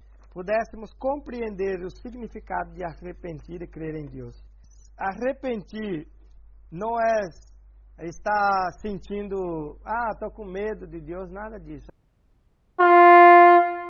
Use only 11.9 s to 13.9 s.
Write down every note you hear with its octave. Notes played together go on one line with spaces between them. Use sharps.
F4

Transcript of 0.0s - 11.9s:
pudéssemos compreender o significado de arrepentir e crer em Deus. Arrepentir não é está sentindo, ah, estou com medo de Deus, nada disso.